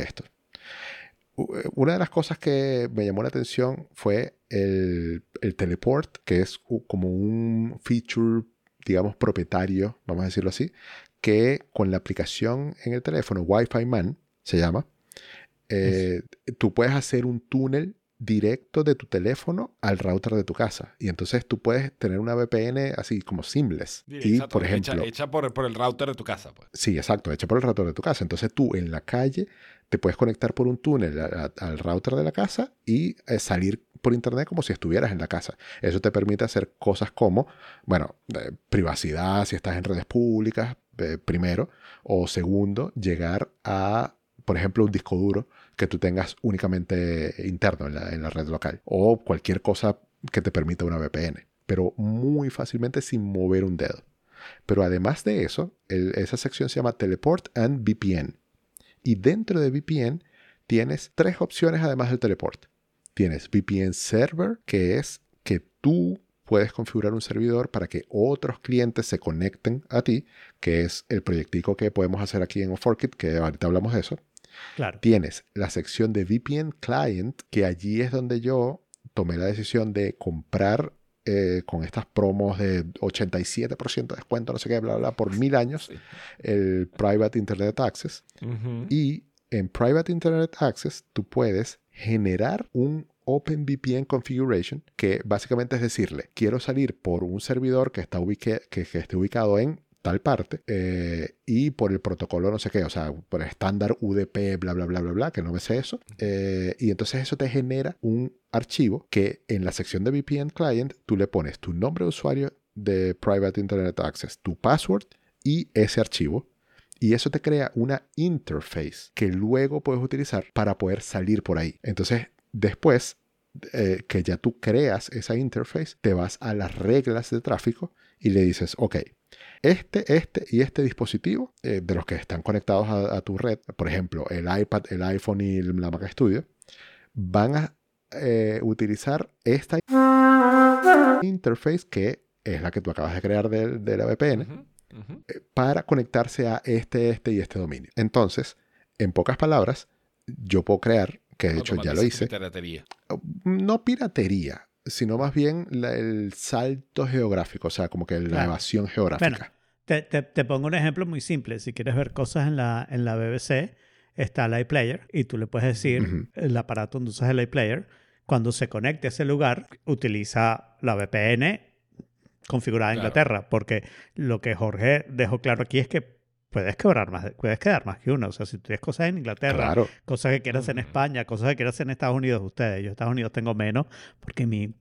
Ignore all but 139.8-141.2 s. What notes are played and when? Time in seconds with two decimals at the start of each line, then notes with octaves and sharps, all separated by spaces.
139.90 C4
140.41 B3
140.52 C4
140.83 F#4
140.94 D4
141.04 C4